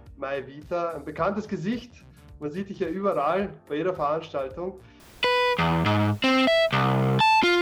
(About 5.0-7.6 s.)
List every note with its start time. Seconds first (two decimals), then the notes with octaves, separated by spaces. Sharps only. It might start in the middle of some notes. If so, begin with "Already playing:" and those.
5.24 B4
5.59 E2
5.86 G#2
6.24 C4
6.47 E5
6.73 C2
7.20 A5
7.43 F4